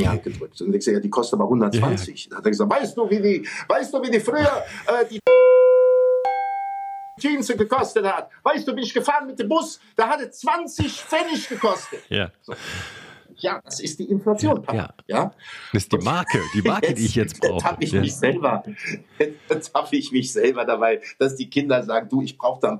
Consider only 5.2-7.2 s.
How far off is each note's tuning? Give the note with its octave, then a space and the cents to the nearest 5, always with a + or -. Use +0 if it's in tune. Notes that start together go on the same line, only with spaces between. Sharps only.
B4 +45
G5 +15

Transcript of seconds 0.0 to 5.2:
die Hand gedrückt. Und ich sage, ja, die kostet aber 120. Dann hat er gesagt, weißt du, wie die, weißt du, wie die früher äh, die